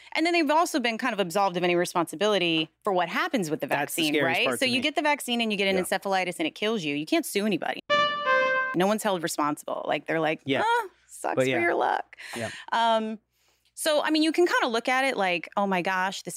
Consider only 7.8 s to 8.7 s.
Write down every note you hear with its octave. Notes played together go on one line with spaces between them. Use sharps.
D5
C5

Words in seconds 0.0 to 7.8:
And then they've also been kind of absolved of any responsibility for what happens with the That's the vaccine, right? So you me. get the vaccine and you get an Yeah. encephalitis and it kills you. You can't sue anybody.